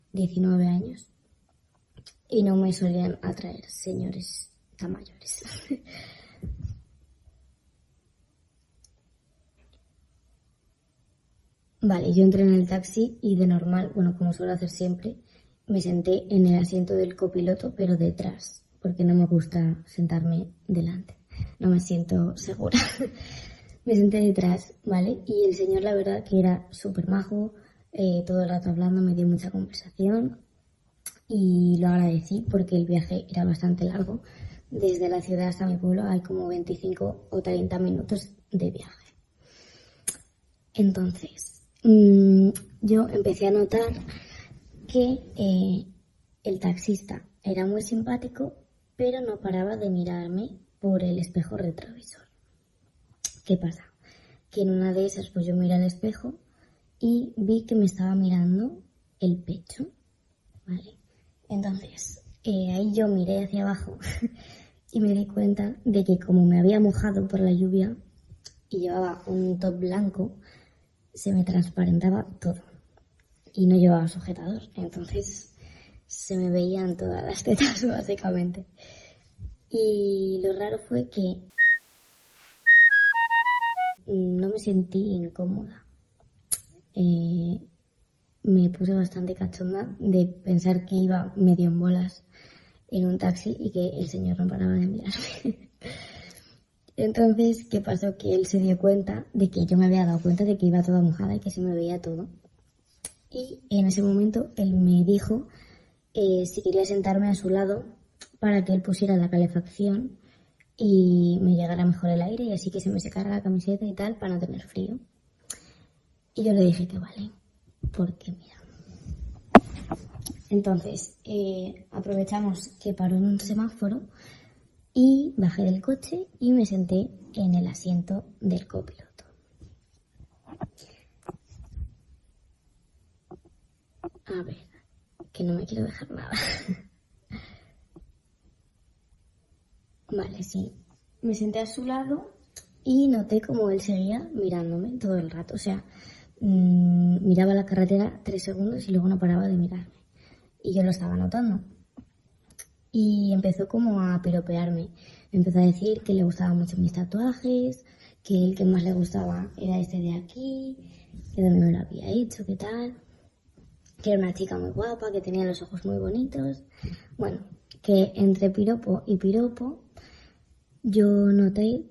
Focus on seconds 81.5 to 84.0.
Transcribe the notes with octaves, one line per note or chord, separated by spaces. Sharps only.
A#6
A#6
G#6
A#5
A#5
B5
A#5
F#5